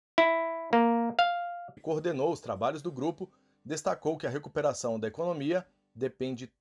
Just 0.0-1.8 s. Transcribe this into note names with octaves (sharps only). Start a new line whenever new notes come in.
E4
A#3
F5